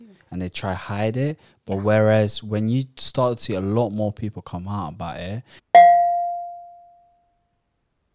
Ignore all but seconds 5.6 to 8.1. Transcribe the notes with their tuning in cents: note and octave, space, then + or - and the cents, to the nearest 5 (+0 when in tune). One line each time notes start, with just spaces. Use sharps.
F5 -5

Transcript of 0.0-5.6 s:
and they try hide it. But whereas when you start to see a lot more people come out about it,